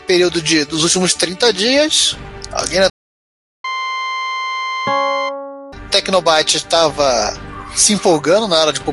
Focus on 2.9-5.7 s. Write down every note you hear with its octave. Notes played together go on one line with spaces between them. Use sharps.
C6
C#4